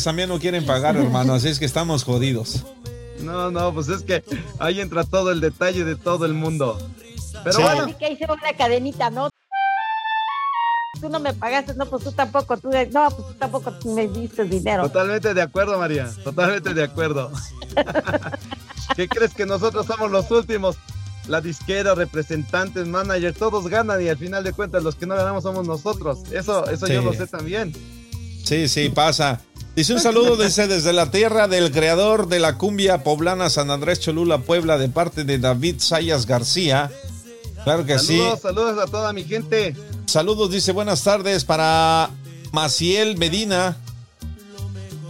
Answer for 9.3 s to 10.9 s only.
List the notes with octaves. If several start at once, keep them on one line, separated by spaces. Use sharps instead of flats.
G5
A5
A5
C#6
A#5